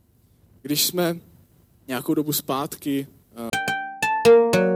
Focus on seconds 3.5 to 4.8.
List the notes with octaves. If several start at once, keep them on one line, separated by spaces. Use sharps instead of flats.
G5
G5
A5
A#3
F#3